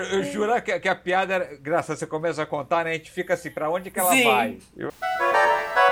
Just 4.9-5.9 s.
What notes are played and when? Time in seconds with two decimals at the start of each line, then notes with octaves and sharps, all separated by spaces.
5.02 E5 F#5
5.20 F4 B4 C#5
5.33 A4 D5 G5 A#5
5.50 E5
5.76 B4 C#5 E5 F#5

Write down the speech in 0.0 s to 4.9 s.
eu jurava que, que a piada era engraçada. Você começa a contar, né? A gente fica assim, pra onde que ela Sim. vai? Eu